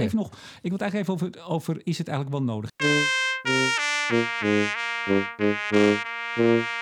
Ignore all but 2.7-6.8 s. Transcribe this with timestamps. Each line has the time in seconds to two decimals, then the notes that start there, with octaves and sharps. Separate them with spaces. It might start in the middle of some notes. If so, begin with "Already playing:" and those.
2.81 D3 C5
3.46 C3 A#4
3.79 D4
4.11 A#2 A#3
4.43 G#2 G#3
4.75 A#3
5.08 G2
5.40 G#2 G#3
5.72 G#2 A#3
6.05 A#3
6.38 A#2